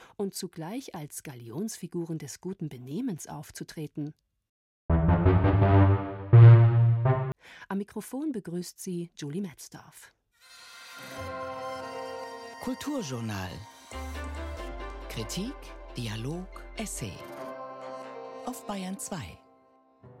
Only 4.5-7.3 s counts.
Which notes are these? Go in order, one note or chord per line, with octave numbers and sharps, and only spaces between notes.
E2
F2
F#2
G2
G2
A#2
C3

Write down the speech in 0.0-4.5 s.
und zugleich als Galionsfiguren des guten Benehmens aufzutreten?